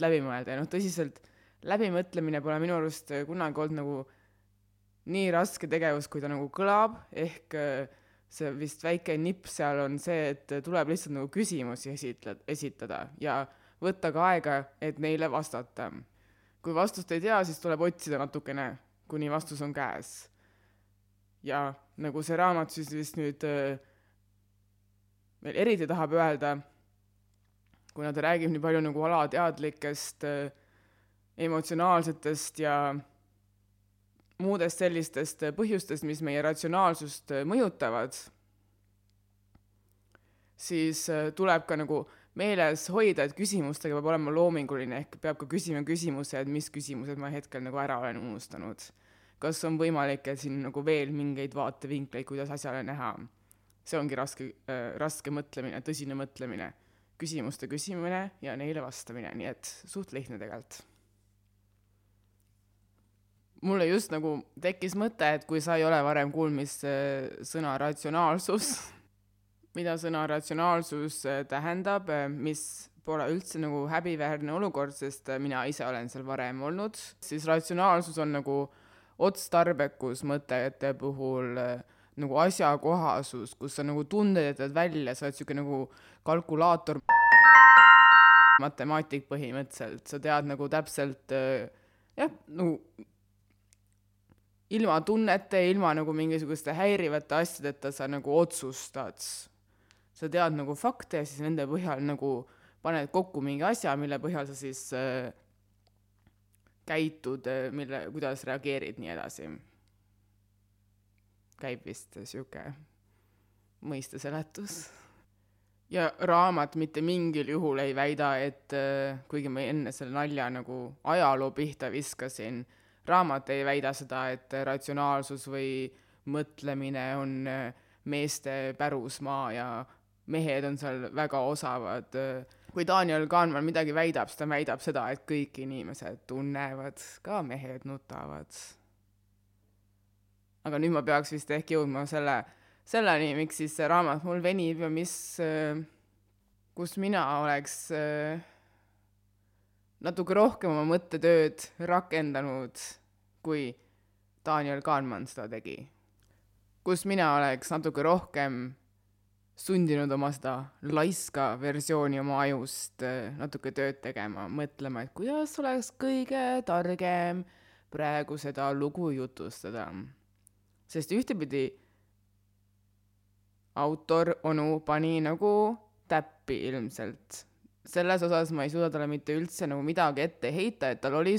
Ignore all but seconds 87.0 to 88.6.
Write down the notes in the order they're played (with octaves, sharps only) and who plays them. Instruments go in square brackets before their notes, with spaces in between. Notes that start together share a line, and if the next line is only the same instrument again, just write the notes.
[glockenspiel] A#5 A6
A#5 A#6
E6 G6
C6 C7
C6 F6 F7
E6 G6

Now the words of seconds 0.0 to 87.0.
läbi mõelda ja noh, tõsiselt läbimõtlemine pole minu arust kunagi olnud nagu nii raske tegevus, kui ta nagu kõlab, ehk äh, see vist väike nipp seal on see, et tuleb lihtsalt nagu küsimusi esitled, esitada ja võtta ka aega, et neile vastata. kui vastust ei tea, siis tuleb otsida natukene, kuni vastus on käes. ja nagu see raamat siis vist nüüd veel äh, eriti tahab öelda, kuna ta räägib nii palju nagu alateadlikest äh, emotsionaalsetest ja muudest sellistest põhjustest, mis meie ratsionaalsust mõjutavad, siis äh, tuleb ka nagu meeles hoida, et küsimustega peab olema loominguline, ehk peab ka küsima küsimuse, et mis küsimused ma hetkel nagu ära olen unustanud. kas on võimalik, et siin nagu veel mingeid vaatevinkleid, kuidas asjale näha. see ongi raske äh,, raske mõtlemine, tõsine mõtlemine, küsimuste küsimine ja neile vastamine, nii et suht lihtne tegelikult. Mulle just nagu tekkis mõte, et kui sa ei ole varem kuulnud sõna ratsionaalsus, mida sõna ratsionaalsus äh, tähendab, äh, mis pole üldse nagu häbiväärne olukord, sest äh, mina ise olen seal varem olnud, siis ratsionaalsus on nagu otstarbekus mõtete puhul nagu asjakohasus, kus sa nagu tunded jätad välja, sa oled niisugune nagu kalkulaator,